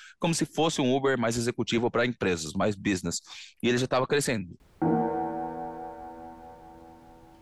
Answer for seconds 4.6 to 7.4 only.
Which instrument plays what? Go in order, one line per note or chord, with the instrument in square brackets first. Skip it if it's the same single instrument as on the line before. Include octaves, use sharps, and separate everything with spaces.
[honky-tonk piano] E2 A#3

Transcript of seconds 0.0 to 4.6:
como se fosse um Uber mais executivo para empresas, mais business. E ele já estava crescendo.